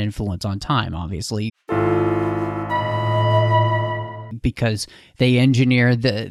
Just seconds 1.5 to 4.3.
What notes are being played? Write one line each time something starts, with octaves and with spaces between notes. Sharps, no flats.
G#1 E4 F4 A4
A2 D#5 B5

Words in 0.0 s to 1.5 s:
influence on time obviously